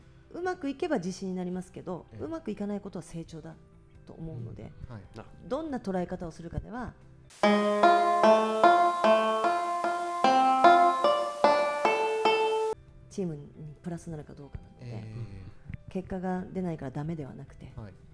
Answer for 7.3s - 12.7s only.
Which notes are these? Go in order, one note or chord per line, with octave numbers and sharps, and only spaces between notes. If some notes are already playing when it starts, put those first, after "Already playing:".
G#3
F4
A3
F4
A3
F4
F4
C4
F4
D5
D4
A4
A4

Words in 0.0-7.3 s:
うまくいけば自信になりますけど、ええ。うまくいかないことは成長だと思うので、はい。なるどんな捉え方をするかでは